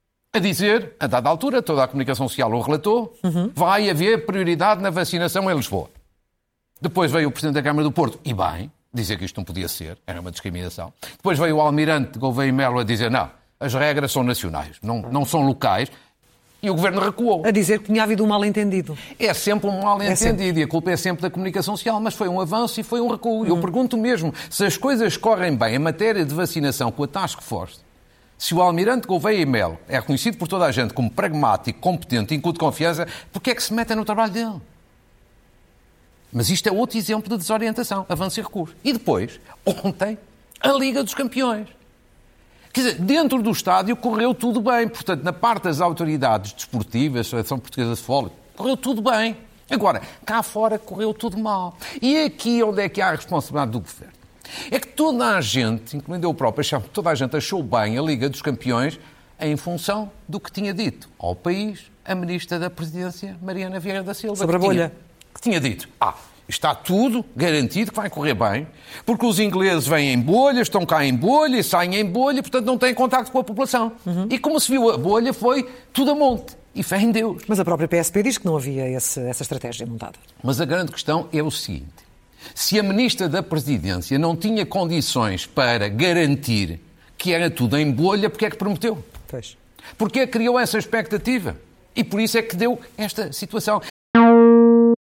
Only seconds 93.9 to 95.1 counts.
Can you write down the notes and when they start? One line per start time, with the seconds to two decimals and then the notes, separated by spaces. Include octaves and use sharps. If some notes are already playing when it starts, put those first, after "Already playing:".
94.15 A#3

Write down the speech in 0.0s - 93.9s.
a dizer, a dada altura, toda a comunicação social o relatou, vai haver prioridade na vacinação em Lisboa. Depois veio o Presidente da Câmara do Porto, e bem, dizer que isto não podia ser, era uma discriminação. Depois veio o Almirante Gouveia e Melo a dizer, não, as regras são nacionais, não, não são locais, e o Governo recuou. A dizer que tinha havido um mal-entendido. É sempre um mal-entendido e a culpa é sempre da comunicação social, mas foi um avanço e foi um recuo. Eu pergunto mesmo, se as coisas correm bem em matéria de vacinação com a Task Force, se o Almirante Gouveia e Melo é reconhecido por toda a gente como pragmático, competente, incute confiança, porquê é que se metem no trabalho dele? Mas isto é outro exemplo de desorientação, avanço e recuo. E depois, ontem, a Liga dos Campeões. Quer dizer, dentro do estádio correu tudo bem. Portanto, na parte das autoridades desportivas, Seleção Portuguesa de Futebol, correu tudo bem. Agora, cá fora correu tudo mal. E é aqui onde é que há a responsabilidade do Governo. É que toda a gente, incluindo eu próprio, achava, toda a gente achou bem a Liga dos Campeões em função do que tinha dito ao país a Ministra da Presidência, Mariana Vieira da Silva. Sobre a que tinha- bolha. que tinha dito, ah, está tudo garantido que vai correr bem, porque os ingleses vêm em bolha, estão cá em bolha e saem em bolha, portanto não têm contacto com a população. E como se viu a bolha, foi tudo a monte. E fé em Deus. Mas a própria PSP diz que não havia esse- essa estratégia montada. Mas a grande questão é o seguinte: se a Ministra da Presidência não tinha condições para garantir que era tudo em bolha, porque é que prometeu? Pois. Porque é criou essa expectativa? E por isso é que deu esta situação.